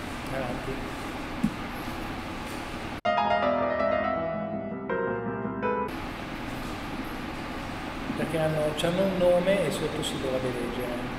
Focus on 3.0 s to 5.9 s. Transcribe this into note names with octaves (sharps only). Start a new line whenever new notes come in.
E1 D#5 F5
G#5 A#5
E1
D#5 F5
B2 D5 E5
E2 D5
D#5
G#1 D5 E5
D#5 F5
G#1
E5 F#5
E3
G#2
C2
C2
F#3 A#4 C5
A#2
C2
C2
G#3 A4 B4